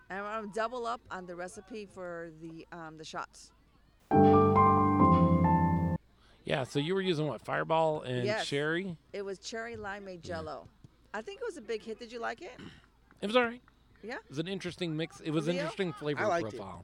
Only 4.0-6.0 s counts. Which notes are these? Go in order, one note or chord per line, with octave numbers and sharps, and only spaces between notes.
G2 D3 A3 G5
D6
C6
D6
C6
F2 E3 G3 C6
A5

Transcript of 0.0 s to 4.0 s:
And I'm gonna double up on the recipe for the um, the shots.